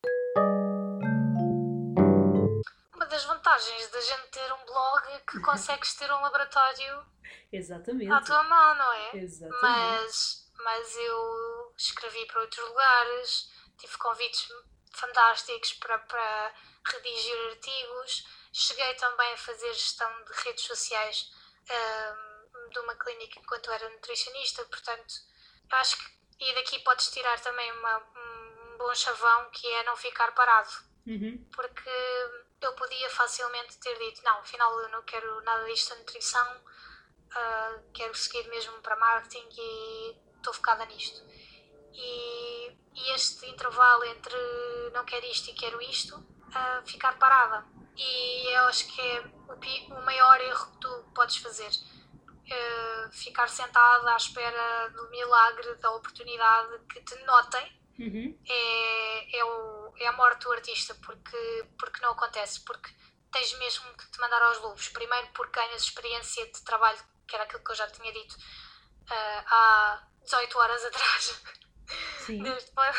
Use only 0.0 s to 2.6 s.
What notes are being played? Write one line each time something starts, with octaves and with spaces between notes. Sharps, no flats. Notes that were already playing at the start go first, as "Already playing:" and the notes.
B4 G#6
G3 G#4 D5 D#5
C#3 A3 G6
F4 F5
G2 E3 F#3
G#2 A4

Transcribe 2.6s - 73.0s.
Uma das vantagens da gente ter um blog é que consegues ter um laboratório Exatamente. à tua mão, não é? Exatamente. Mas, mas eu escrevi para outros lugares, tive convites fantásticos para, para redigir artigos, cheguei também a fazer gestão de redes sociais. Um, de uma clínica enquanto era nutricionista, portanto, acho que e daqui podes tirar também uma, um bom chavão que é não ficar parado. Uhum. porque eu podia facilmente ter dito: não, afinal eu não quero nada disto da nutrição, ah, quero seguir mesmo para marketing e estou focada nisto. E, e este intervalo entre não quero isto e quero isto, ah, ficar parada. E eu acho que é o, o maior erro que tu podes fazer. Ah, ficar sentada à espera do milagre, da oportunidade que te notem Uhum. é, é, o, é a morte do artista, porque, porque não acontece, porque tens mesmo que te mandar aos lobos. Primeiro porque ganhas experiência de trabalho, que era aquilo que eu já tinha dito ah, há 18 horas atrás, neste,